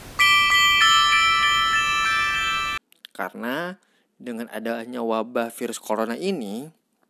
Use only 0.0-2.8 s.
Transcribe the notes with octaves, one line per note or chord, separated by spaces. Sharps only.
D6 B6 D7 G7
D6 B6 G7
E6 A6 D7 G7
A6 D7 G7
A6 D7 G7
A6 E7 G7
D6 G6 D7
A6 D7 G7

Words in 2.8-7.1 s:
Karena dengan adanya wabah virus corona ini,